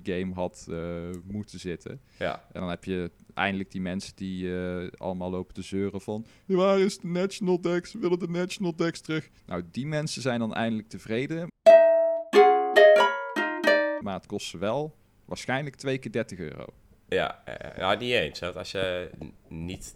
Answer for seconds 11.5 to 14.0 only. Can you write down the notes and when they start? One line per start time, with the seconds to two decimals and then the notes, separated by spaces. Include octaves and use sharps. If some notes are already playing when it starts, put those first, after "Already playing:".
11.66 D#4 E5
12.33 C#4 F4 G#4 F#5
12.76 G#4 C#5 D#5 F5
12.96 A#4 C#5 B5
13.36 D#4 F4
13.64 D#4 D5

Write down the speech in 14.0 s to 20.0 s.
maar het kost ze wel waarschijnlijk twee keer 30 euro. Ja, eh, ja, niet eens. Als je niet